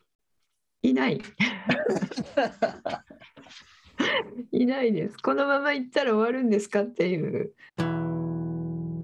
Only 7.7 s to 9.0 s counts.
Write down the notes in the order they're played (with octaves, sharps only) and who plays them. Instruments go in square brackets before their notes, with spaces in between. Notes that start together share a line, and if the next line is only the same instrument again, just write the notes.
[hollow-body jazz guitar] B1 E2 E3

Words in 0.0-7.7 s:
いない。いないです。このまま行ったら終わるんですかっていう